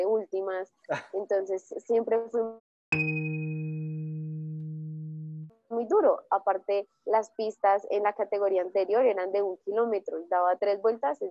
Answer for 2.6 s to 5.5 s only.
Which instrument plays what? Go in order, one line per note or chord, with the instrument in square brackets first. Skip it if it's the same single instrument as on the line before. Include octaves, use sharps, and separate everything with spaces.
[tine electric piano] D#3 [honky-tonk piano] D#7